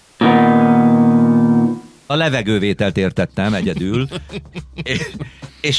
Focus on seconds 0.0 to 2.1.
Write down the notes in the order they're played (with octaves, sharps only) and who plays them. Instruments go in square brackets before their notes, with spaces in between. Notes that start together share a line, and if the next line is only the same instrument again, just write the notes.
[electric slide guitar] A#2 D#3 B3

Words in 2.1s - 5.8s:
a levegővételt értettem egyedül. és, és